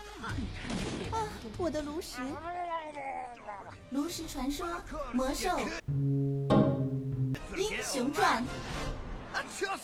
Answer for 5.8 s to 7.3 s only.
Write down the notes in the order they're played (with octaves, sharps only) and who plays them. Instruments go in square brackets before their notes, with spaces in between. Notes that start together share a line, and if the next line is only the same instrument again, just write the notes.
[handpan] C#3
[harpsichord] F#2 D#3 G#3 [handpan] C3
[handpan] C3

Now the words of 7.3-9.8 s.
英雄传。